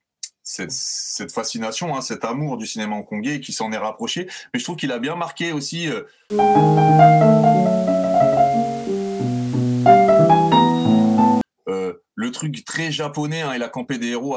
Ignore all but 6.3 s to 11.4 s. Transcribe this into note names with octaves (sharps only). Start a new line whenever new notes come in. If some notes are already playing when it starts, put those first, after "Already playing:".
Already playing: G#3
G5
D#3 G#5
G5
D#3
F5
A3 E5
F5
F#3
E5
C#4 E5
E5
F5
C#3 E5
E5
F5
A#3
G3
B2
B2
G3 F5
E5
E3
G#5
B3 A#5
A2
B3 A5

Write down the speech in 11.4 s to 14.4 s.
euh, le truc très japonais. Hein, il a campé des héros.